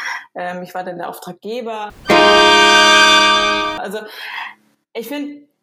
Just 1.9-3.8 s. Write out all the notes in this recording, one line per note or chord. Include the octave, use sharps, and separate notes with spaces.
G#3 D#4 F4 D6 G6